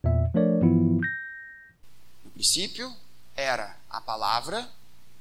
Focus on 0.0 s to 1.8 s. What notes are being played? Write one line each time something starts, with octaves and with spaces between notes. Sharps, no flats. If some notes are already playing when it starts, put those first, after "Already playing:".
E2 A#2 E5
F3 A3 D4 A#4 C#5 D5
G2 E3 F3 B3 E4 F4
G6 A#6